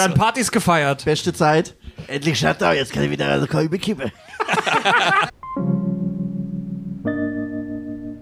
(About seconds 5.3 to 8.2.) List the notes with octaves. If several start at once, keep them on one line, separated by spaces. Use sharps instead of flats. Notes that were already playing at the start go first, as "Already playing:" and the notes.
C6
C#3 F3 G3 C#4
G#2 A#3 D4 D#5 A6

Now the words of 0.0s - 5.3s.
Werden Partys gefeiert. Beste Zeit. Endlich Shutdown, jetzt kann ich wieder eine Kolbe kippen.